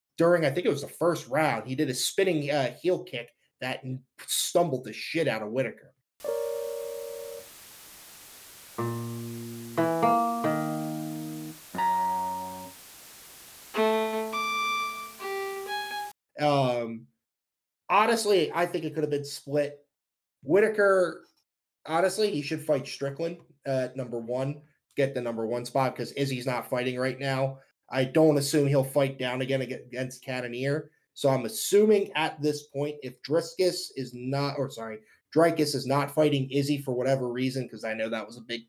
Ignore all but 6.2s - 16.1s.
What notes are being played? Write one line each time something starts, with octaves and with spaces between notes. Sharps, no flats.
A#4 C#5 D5
A#2
E3
A#3
D#3
F#2 A#5
A3
D6
G4
G#5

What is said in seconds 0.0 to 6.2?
during, I think it was the first round, he did a spinning uh, heel kick that stumbled the shit out of Whitaker.